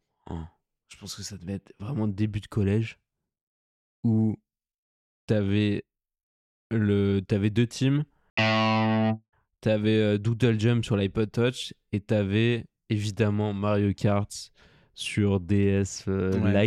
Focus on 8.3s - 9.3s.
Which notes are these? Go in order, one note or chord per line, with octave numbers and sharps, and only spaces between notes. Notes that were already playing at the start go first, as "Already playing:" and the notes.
A2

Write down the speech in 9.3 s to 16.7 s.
T'avais euh, Doodle Jump sur l'iPod Touch et t'avais évidemment Mario Kart sur DS euh, Ouais.